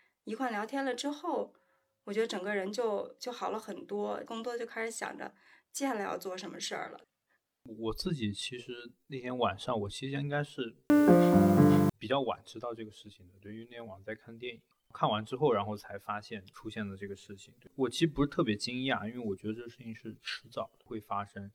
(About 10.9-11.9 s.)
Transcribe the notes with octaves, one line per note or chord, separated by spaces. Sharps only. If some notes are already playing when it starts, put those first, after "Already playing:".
Already playing: D4
F3
G2
D3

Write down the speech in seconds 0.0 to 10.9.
一块聊天了之后，我觉得整个人就就好了很多，更多就开始想着接下来要做什么事儿了。我自己其实那天晚上，我其实应该是。